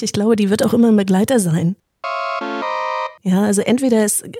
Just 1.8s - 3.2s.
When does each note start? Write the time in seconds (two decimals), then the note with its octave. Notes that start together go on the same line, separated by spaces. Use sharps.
2.04 C#5 E5 F5 C6 C#6 D#6
2.41 A3 C#4 F4
2.62 C5 D#5 A#5 B5 D6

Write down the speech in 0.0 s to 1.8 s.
Ich glaube, die wird auch immer ein Begleiter sein.